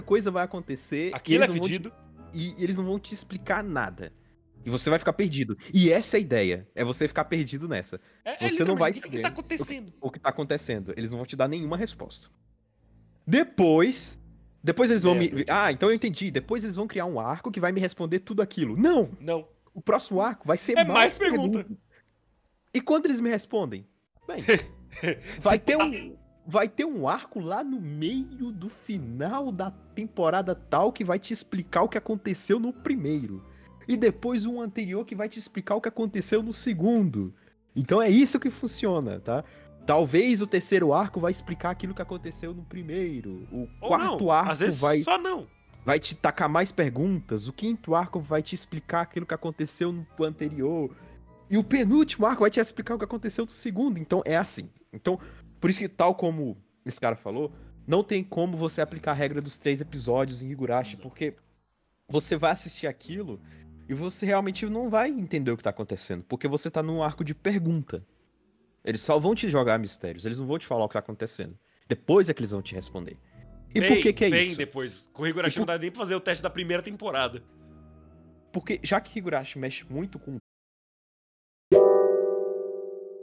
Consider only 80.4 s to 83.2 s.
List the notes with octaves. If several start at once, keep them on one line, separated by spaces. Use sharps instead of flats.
F#4 G4 A4 B4 D5 D#5